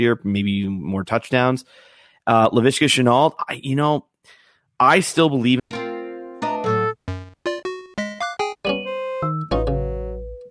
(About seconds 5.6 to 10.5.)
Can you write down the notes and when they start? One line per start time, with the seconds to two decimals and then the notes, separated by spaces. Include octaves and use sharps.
5.71 C4 F4 A#4
6.42 D4 B4 D#5 A#5
6.64 A2 F#3 A4
7.08 F#2
7.46 F4 D5
7.65 F#4
7.98 G#3 D#5 B6
8.20 F5 D6 F#6
8.39 G#4 G5 G#5
8.65 G3 B3 C#4 D#7 F#7
8.85 C5
9.22 D#3 E6
9.51 A1 C#4 D#4 F4 F#4 B4
9.67 C#3 F#3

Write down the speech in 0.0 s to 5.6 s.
year, maybe more touchdowns. Uh, Laviska Shenault, I, you know, I still believe